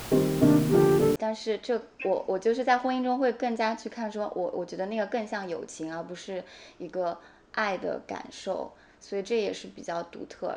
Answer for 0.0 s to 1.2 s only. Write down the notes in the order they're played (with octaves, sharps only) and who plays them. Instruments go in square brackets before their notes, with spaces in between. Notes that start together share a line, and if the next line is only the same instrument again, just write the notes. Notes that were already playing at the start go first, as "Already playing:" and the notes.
[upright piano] D#3 G3 C4
[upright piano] C3 D#3 A#3 [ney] D4
[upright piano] D3 F3 A#3 [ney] G4
[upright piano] A#2 G3 D4 [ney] A4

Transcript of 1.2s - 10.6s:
但是这我我就是在婚姻中会更加去看，说我我觉得那个更像友情，而不是一个爱的感受。所以这也是比较独特。